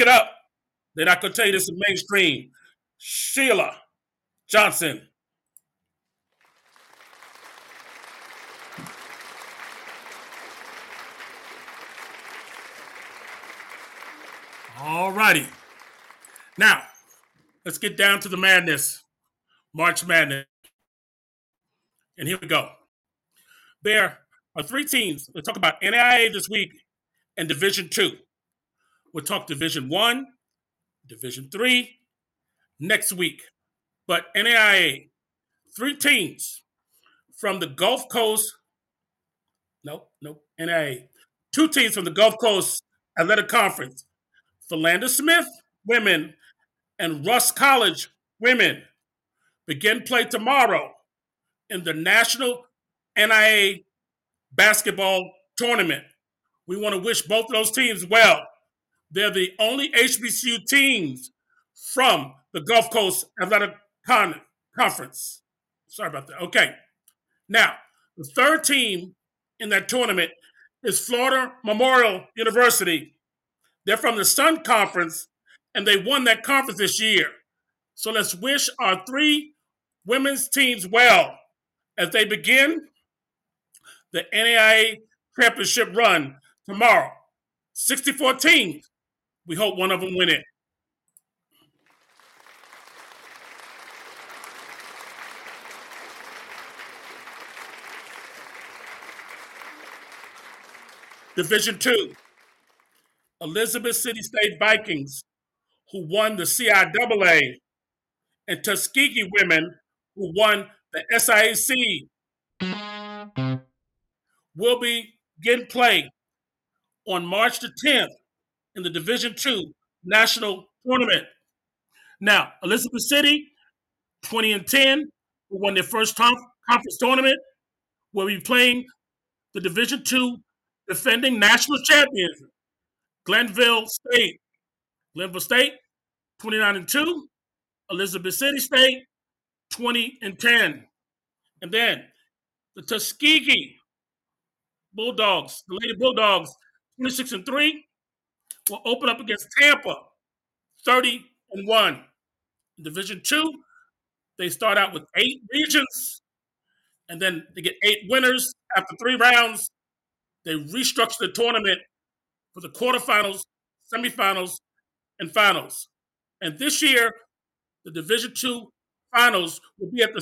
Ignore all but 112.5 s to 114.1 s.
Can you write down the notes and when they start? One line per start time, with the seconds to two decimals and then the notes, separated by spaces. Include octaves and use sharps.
112.62 F#3
112.72 G#3
113.38 C3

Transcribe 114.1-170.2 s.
will be getting play on March the 10th in the Division two national tournament. Now, Elizabeth City, 20 and 10, who won their first conf- conference tournament, will be playing the Division two defending national champions, Glenville State. Glenville State, 29 and 2. Elizabeth City State, 20 and 10. And then the Tuskegee Bulldogs, the Lady Bulldogs, 26 and 3, will open up against Tampa, 30 and 1. In Division 2, they start out with eight regions, and then they get eight winners after three rounds. They restructure the tournament for the quarterfinals, semifinals, and finals. And this year, the Division Two finals will be at the